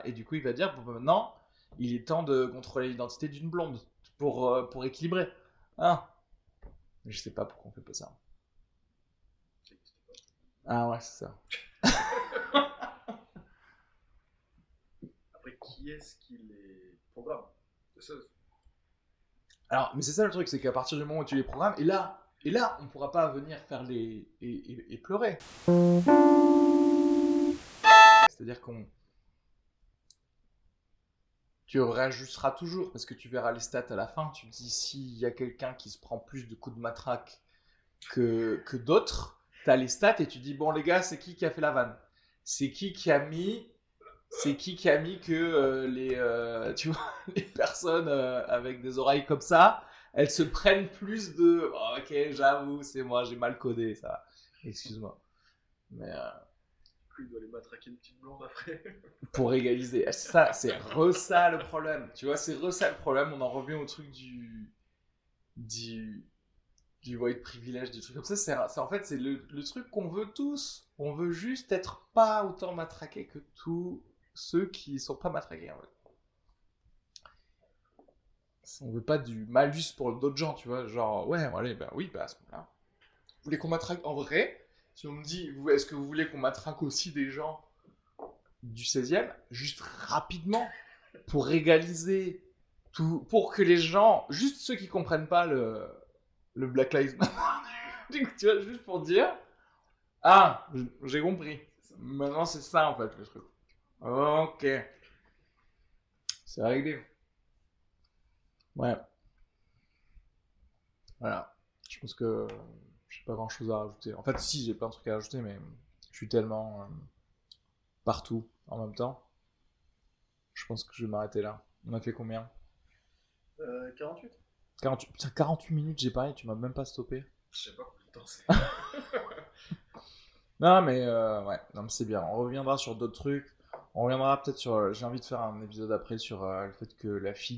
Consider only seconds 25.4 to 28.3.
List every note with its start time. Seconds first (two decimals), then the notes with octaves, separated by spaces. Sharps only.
25.68 F3
26.06 C#4 D4 F4
27.84 E5 A5